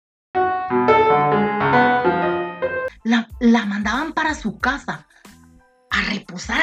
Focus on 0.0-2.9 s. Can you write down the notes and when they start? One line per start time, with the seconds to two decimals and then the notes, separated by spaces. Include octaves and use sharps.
0.35 F#4
0.70 B2
0.88 A4
1.10 D3
1.32 G#3
1.60 C#2
1.73 B3
2.05 F3
2.22 D#5
2.62 C5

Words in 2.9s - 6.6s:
la, mandaban para su casa a reposar.